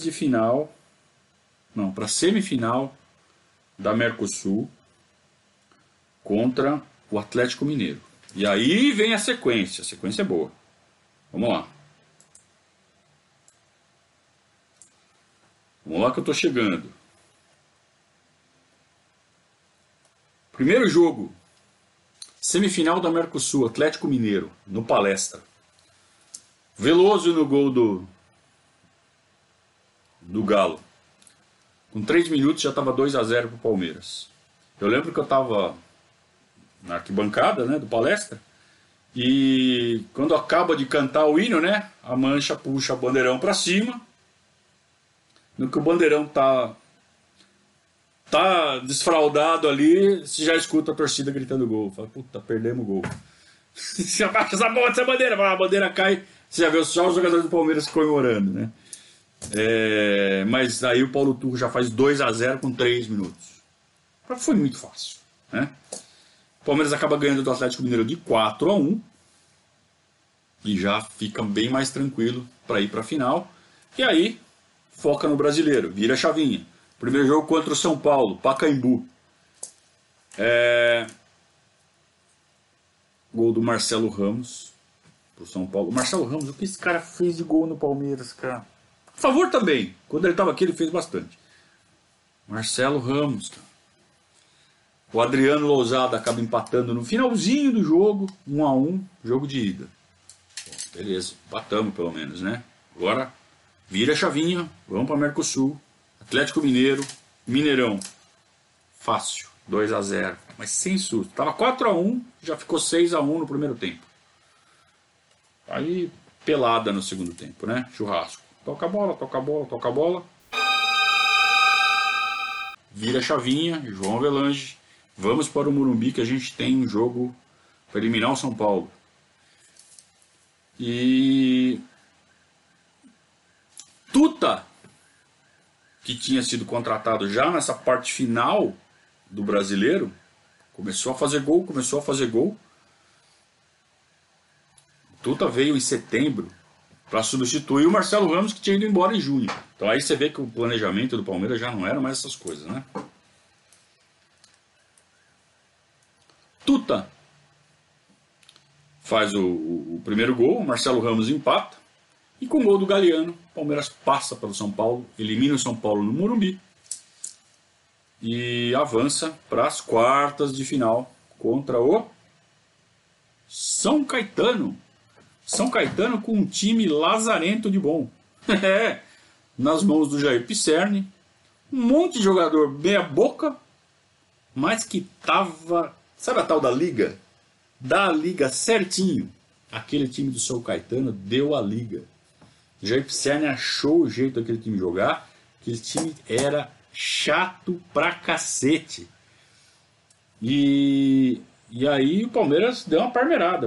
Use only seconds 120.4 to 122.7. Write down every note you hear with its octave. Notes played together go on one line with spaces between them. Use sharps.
G5 D#6 E6 G6